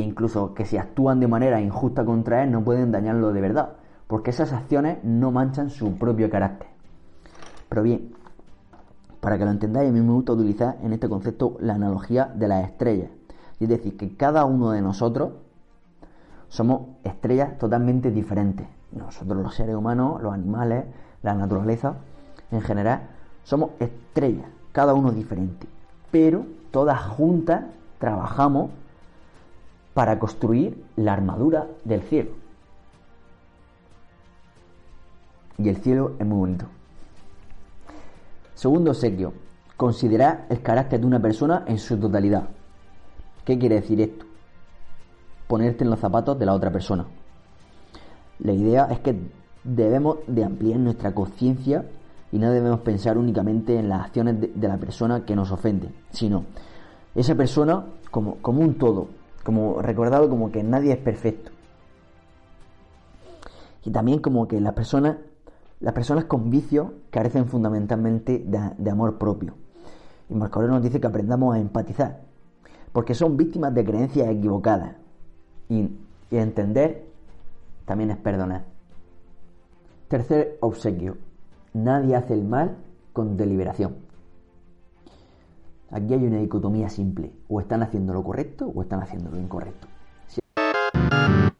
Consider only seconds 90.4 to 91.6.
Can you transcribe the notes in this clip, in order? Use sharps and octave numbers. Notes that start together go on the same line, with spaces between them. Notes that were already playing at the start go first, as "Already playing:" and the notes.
D#4 A4 C#5 E5
G#4 C5 F5
D2 B2 F3
B2 D3 G#4 F5 F6
F#2 A2 D3 G3